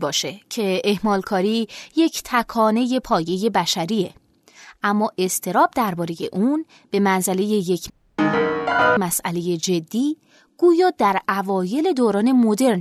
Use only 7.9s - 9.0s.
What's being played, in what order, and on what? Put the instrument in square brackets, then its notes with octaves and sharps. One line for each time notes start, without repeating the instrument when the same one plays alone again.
[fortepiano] D3 D#3 G#3
[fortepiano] F#2 [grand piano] A#4
[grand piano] F5 B5 F#6
[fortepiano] A#1 B4 F6 [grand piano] D#5 F5 B5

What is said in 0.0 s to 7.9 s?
باشه که اهمالکاری یک تکانه پایه بشریه. اما اضطراب درباره اون به منزله یک